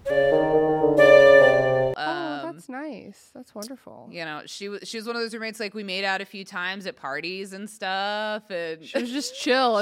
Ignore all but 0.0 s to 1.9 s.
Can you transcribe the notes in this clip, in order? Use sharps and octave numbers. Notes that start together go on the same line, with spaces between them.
C#5
C#3 D5
D#3
D#3
D#3
D3
C#3 D5
C3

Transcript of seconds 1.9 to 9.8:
Um, oh, that's nice. That's wonderful. you know, she was she was one of those roommates like we made out a few times at parties and stuff, and She was just chill.